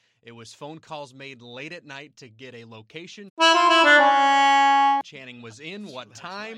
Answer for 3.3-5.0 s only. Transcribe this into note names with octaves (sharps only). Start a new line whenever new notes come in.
E4
F4
E4
D4
C#4